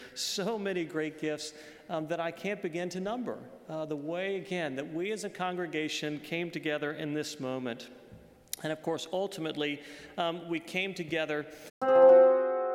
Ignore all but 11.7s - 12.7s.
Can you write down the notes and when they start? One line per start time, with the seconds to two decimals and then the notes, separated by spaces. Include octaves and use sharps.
11.82 C4
11.88 G#4
11.95 F3
12.02 C4
12.09 F#4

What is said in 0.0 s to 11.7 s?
So many great gifts um, that I can't begin to number. Uh, the way, again, that we as a congregation came together in this moment. And of course, ultimately, um, we came together,